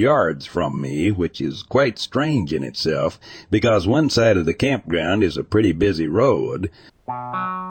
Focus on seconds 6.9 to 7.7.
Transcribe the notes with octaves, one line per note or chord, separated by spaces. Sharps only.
B2
F#3